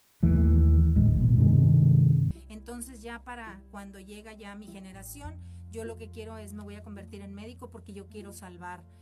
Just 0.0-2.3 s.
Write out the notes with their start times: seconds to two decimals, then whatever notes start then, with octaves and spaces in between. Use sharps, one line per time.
0.23 D#2 E3 A3
0.96 D1 A1 G#3
1.21 B2
1.38 G2 C3 D#3 G#3